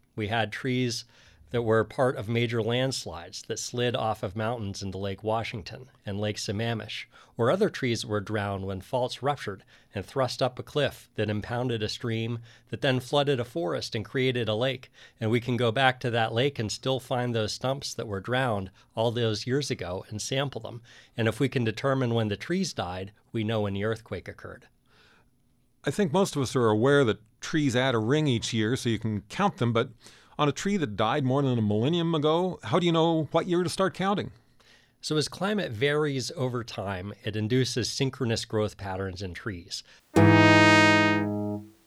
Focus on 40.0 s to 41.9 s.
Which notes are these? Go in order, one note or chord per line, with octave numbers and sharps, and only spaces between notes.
G#2 E3 D#4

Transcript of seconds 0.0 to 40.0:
we had trees that were part of major landslides that slid off of mountains into Lake Washington and Lake Sammamish, or other trees were drowned when faults ruptured and thrust up a cliff that impounded a stream that then flooded a forest and created a lake. And we can go back to that lake and still find those stumps that were drowned all those years ago and sample them. And if we can determine when the trees died, we know when the earthquake occurred. I think most of us are aware that trees add a ring each year so you can count them, but on a tree that died more than a millennium ago, how do you know what year to start counting? So, as climate varies over time, it induces synchronous growth patterns in trees,